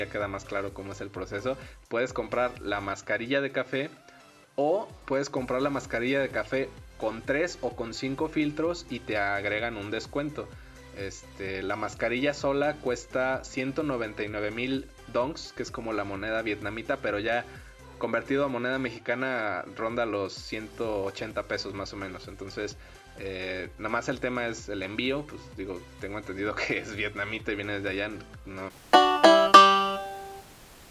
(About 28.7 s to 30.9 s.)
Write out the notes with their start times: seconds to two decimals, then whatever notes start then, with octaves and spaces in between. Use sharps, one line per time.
28.93 D4 F#4
29.24 G3 E4
29.54 G3 G4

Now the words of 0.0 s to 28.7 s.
ya queda más claro cómo es el proceso. Puedes comprar la mascarilla de café o puedes comprar la mascarilla de café con 3 o con 5 filtros y te agregan un descuento. Este, la mascarilla sola cuesta 199 mil dongs, que es como la moneda vietnamita, pero ya convertido a moneda mexicana ronda los 180 pesos más o menos. Entonces, eh, nada más el tema es el envío. Pues digo, tengo entendido que es vietnamita y viene desde allá. No,